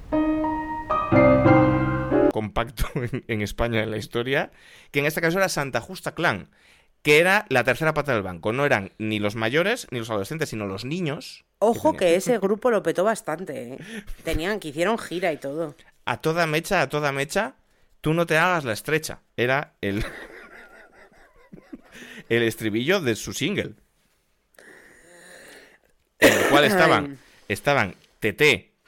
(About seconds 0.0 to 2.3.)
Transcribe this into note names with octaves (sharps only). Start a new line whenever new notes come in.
D#4 D#5
A#5
D#5 D6 D#6
C2 C4 D5 D6 C7
C2 D#3 C5 G5 F6 C7
C#4 D4 E4 F#4 G#4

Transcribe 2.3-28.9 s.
compacto en, en España en la historia, que en este caso era Santa Justa Clan, que era la tercera pata del banco. No eran ni los mayores ni los adolescentes, sino los niños. Ojo que ese grupo lo petó bastante, ¿eh? Tenían, que hicieron gira y todo. A toda mecha, a toda mecha, tú no te hagas la estrecha. Era el... el estribillo de su single. en el cual estaban, estaban TT